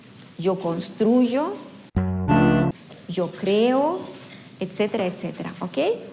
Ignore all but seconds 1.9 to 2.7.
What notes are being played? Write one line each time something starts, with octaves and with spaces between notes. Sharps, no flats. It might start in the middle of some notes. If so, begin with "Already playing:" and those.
F#2
C#2 C#3 F3 A3 D4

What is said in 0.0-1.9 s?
yo construyo,